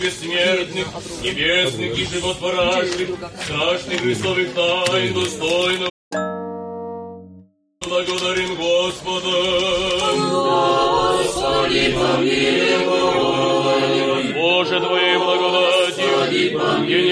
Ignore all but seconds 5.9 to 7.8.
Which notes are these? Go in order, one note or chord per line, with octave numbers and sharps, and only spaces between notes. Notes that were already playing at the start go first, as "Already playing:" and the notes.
F#2 A#3 D4 D#5 E6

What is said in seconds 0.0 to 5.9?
бессмертных, небесных и животворящих, страшных Христовых тайн, достойно